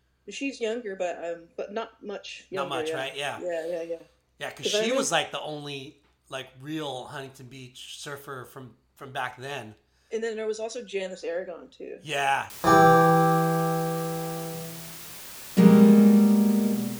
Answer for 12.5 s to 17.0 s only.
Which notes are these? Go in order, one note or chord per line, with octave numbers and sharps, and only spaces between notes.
E3 G4
B2 G3 G#3 A#3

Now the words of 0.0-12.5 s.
she's younger, but um, but not much. Not much, yeah. right? Yeah. Yeah, yeah, yeah. Yeah, because 'Cause I she was like the only like real Huntington Beach surfer from from back then. And then there was also Janice Aragon too. Yeah.